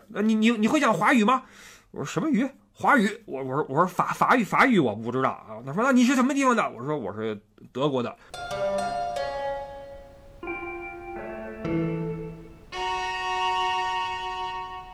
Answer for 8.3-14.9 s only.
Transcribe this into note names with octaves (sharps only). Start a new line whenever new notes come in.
F5
G3
F5
C#4
F4 G5
A3 C#5
E3 A4
F#4 A#5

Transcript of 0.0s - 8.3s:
那你你你会讲华语吗？我说什么语？华语。我我说我说法法语法语我不知道啊。他说那你是什么地方的？我说我是德国的。